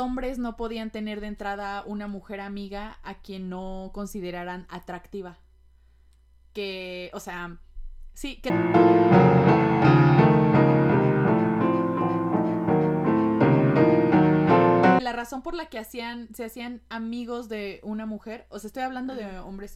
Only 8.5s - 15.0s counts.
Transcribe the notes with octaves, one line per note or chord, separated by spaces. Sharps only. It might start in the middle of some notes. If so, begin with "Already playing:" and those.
Already playing: A#1 A2 F3
A2 F3 A#3 F4 A4
F1 F2 C#3 F#3 A#3
A1 A2 A3
D#2 C#3 F3
F2 D#3 A3
C#2 C#3 F3 A#3 D#4
C#2 C3 D#3
A#1 A2 A3
A2 F3 C4
A1 A2 F3 C4
A#1 A2 A3 D#4
D#2 D#3 F#3 A#3
A2 A3 C4
C#2 C3 D#3 A#3 C#4
A2 F3 A#3 D#4
D#2 D#3 F#3
A#2 F3 C4 F4 A4
F#3 C4 F#4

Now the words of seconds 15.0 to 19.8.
la razón por la que hacían, se hacían amigos de una mujer, o sea, estoy hablando de hombres